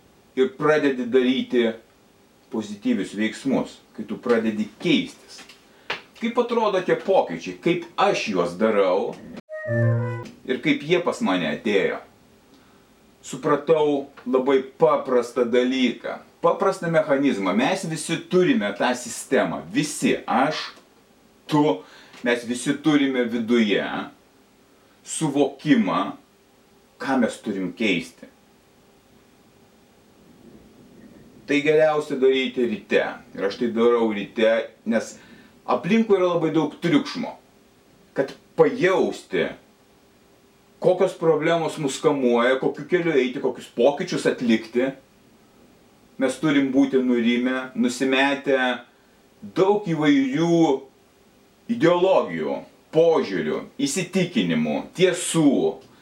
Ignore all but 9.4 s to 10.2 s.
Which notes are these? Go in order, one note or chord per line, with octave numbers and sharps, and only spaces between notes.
D#5
A#2 D5
C5
A#4
B4